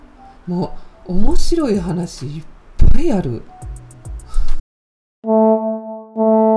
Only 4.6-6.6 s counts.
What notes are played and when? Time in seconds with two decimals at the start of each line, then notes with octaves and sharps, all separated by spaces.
5.26 A3
6.18 A3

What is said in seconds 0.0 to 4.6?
もう面白い話いっぱいある。